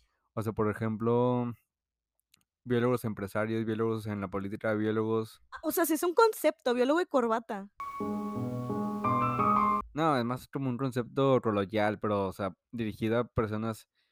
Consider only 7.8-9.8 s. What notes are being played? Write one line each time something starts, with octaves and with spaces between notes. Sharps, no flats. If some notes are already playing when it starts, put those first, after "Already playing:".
Already playing: C#6
G#3
B2
G#3
B2 C6 D6
D6 E6
G#3 C#6 D#6
C6 D6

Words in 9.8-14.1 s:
No, además es como un concepto coloquial, pero, o sea, dirigido a personas